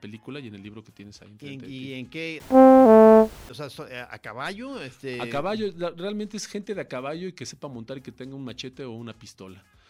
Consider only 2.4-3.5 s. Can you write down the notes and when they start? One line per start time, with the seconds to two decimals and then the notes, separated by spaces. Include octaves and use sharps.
2.53 C4
2.86 A3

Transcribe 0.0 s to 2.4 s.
película y en el libro que tienes ahí. ¿Y, en qué?